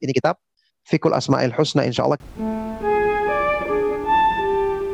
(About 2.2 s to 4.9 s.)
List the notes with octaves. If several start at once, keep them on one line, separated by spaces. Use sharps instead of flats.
A3
G#4 G#5
D5
D4 G#4
A5
G4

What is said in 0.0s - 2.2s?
Ini kitab Fikul Asma'il Husna insya Allah